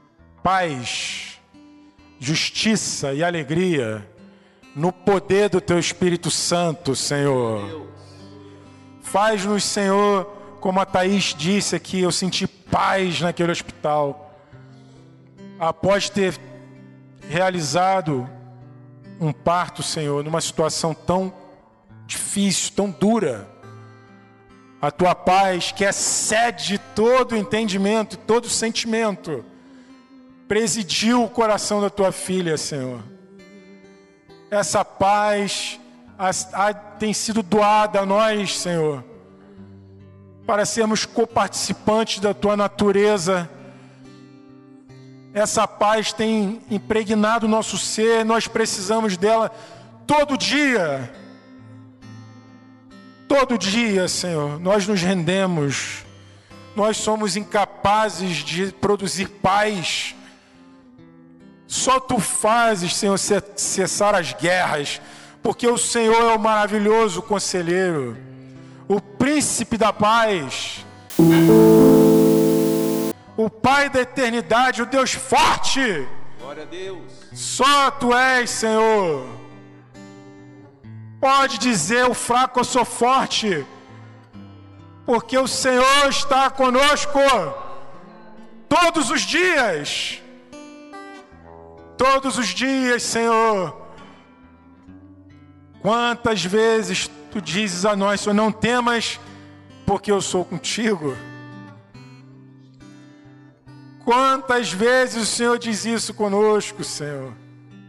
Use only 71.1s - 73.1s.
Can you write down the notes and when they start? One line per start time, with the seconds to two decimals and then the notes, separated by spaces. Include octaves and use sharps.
71.19 E3
71.48 A3
71.78 C4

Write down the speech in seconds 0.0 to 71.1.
Paz, justiça e alegria no poder do teu Espírito Santo, Senhor. Faz-nos, Senhor, como a Thaís disse aqui, eu senti paz naquele hospital. Após ter realizado um parto, Senhor, numa situação tão difícil, tão dura a tua paz que excede todo entendimento, todo sentimento, presidiu o coração da tua filha, Senhor. Essa paz a, a, tem sido doada a nós, Senhor, para sermos coparticipantes da tua natureza. Essa paz tem impregnado o nosso ser, nós precisamos dela todo dia Todo dia, Senhor, nós nos rendemos, nós somos incapazes de produzir paz Só tu fazes, Senhor, cessar as guerras, porque o Senhor é o maravilhoso conselheiro, o príncipe da paz,